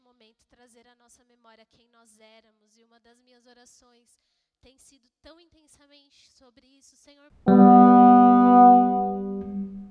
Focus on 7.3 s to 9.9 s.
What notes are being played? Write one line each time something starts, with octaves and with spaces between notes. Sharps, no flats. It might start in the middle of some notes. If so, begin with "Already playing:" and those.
G3 B3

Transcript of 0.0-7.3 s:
momento trazer à nossa memória quem nós éramos. E uma das minhas orações tem sido tão intensamente sobre isso. Senhor,